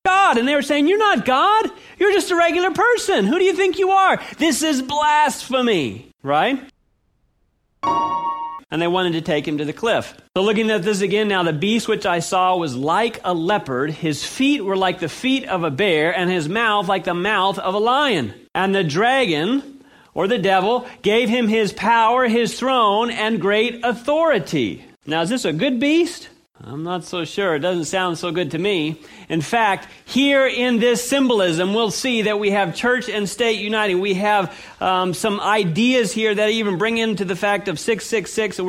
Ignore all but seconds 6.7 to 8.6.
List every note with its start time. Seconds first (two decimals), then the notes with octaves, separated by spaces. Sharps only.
7.83 A#5 C#6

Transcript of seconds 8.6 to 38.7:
And they wanted to take him to the cliff. So, looking at this again now, the beast which I saw was like a leopard. His feet were like the feet of a bear, and his mouth like the mouth of a lion. And the dragon, or the devil, gave him his power, his throne, and great authority. Now, is this a good beast? I'm not so sure. It doesn't sound so good to me. In fact, here in this symbolism, we'll see that we have church and state uniting. We have um, some ideas here that even bring into the fact of 666, and